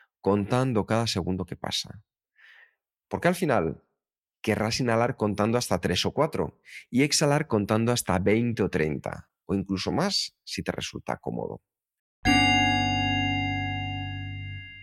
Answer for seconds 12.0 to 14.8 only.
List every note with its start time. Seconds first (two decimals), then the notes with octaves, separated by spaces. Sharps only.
12.25 G1 B3 C#4 D4 F#5 G#6 C7 F7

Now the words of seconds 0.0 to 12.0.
contando cada segundo que pasa. Porque al final querrás inhalar contando hasta 3 o 4 y exhalar contando hasta 20 o 30 o incluso más si te resulta cómodo.